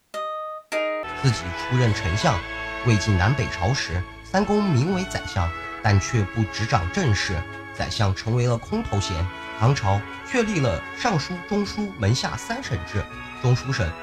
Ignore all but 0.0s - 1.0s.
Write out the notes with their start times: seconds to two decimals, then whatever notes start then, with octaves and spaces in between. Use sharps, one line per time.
0.14 D#5
0.72 D#4 G#4 A#4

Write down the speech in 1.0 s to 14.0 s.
自己出任丞相。魏晋南北朝时，三公名为宰相，但却不执掌政事，宰相成为了空头衔。唐朝确立了尚书、中书门下三省制，中书省